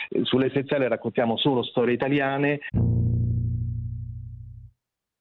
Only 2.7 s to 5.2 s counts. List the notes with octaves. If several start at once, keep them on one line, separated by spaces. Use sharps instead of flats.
G#1 F2 A#2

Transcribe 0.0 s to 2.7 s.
sull'essenziale raccontiamo solo storie italiane